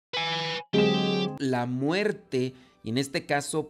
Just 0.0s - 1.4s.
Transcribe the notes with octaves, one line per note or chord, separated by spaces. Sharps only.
B4 G#5
D3 F#3 G#3 C4 G4 G#4 E7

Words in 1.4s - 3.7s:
la muerte, en este caso